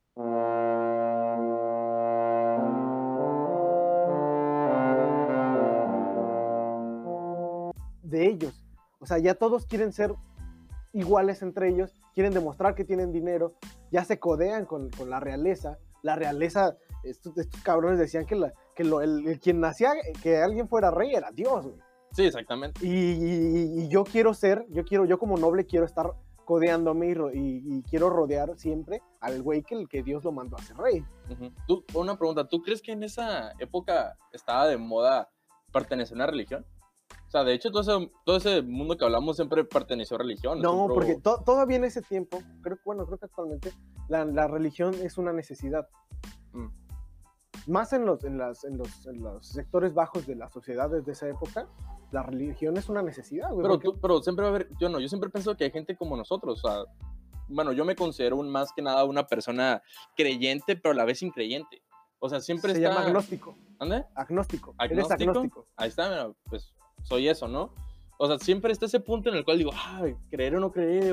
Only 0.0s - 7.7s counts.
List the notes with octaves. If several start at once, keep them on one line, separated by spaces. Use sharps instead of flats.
A#2
A#2
C3
D3
F3
D3
C3
D3
C3
A#2
G2
A#2
F3
F3